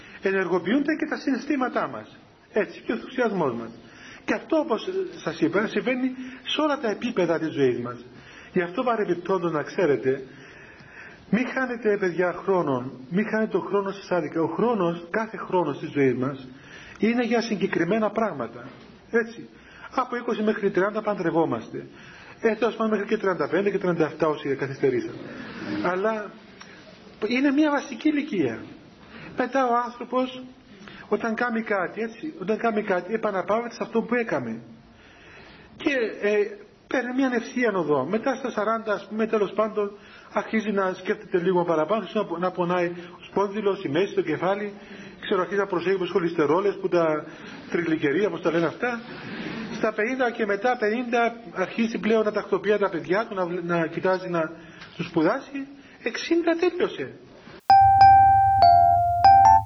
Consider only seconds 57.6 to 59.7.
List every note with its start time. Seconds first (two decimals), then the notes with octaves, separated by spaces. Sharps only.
57.70 G5
58.01 G5
58.62 F5
59.24 G5
59.45 A5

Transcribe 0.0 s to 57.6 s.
Ενεργοποιούνται και τα συναισθήματά μας. Έτσι και ο ενθουσιασμός μας. Και αυτό όπως σας είπα συμβαίνει σε όλα τα επίπεδα της ζωής μας. Γι' αυτό παρεμπιπτόντως να ξέρετε μην χάνετε παιδιά χρόνο, μην χάνετε τον χρόνος σας άδικα. Ο χρόνος, κάθε χρόνος της ζωής μας είναι για συγκεκριμένα πράγματα. Έτσι. Από 20 μέχρι 30 παντρευόμαστε. Ε, τέλος πάντων μέχρι και 35 και 37 όσοι καθυστερήσαν. Αλλά είναι μια βασική ηλικία. Μετά ο άνθρωπος όταν κάνει κάτι, έτσι, όταν κάνει κάτι επαναπάβεται σε αυτό που έκαμε. Και ε, παίρνει μια ευθεία οδό. Μετά στα 40 ας πούμε τέλος πάντων αρχίζει να σκέφτεται λίγο παραπάνω, να πονάει ο σπόνδυλος, η μέση, το κεφάλι, ξέρω αρχίζει να προσέχει με χολυστερόλες που τα τριγλικερία, όπως τα λένε αυτά. Στα 50 και μετά 50 αρχίζει πλέον να τακτοποιεί τα παιδιά του, να, να κοιτάζει να του σπουδάσει. 60 τέλειωσε.